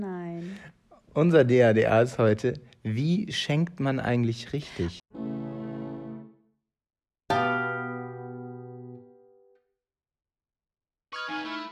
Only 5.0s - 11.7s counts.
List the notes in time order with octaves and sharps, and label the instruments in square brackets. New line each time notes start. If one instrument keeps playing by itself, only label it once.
[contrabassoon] A1 [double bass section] C#3 A3
[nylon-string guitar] B2 A5 [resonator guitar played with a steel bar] B3 G4 F5
[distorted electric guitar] B4 [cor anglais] D#5 [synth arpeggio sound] C#6 F6 G#6
[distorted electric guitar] F2 B4 [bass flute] D#4 [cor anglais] G#5
[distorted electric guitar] A3 [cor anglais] E4